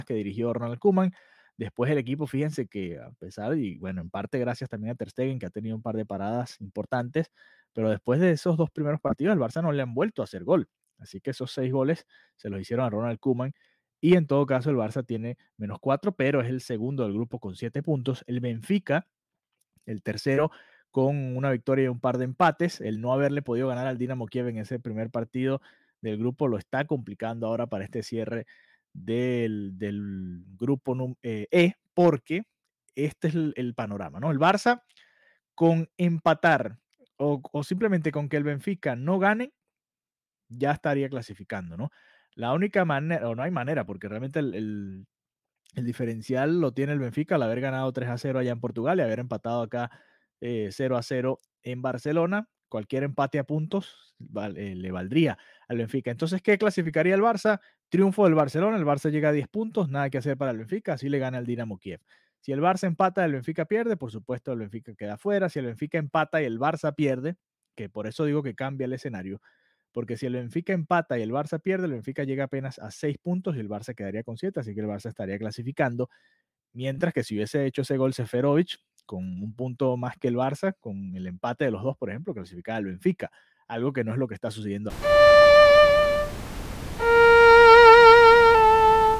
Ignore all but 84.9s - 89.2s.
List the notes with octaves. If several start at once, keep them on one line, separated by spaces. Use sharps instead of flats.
D5
A#4
A4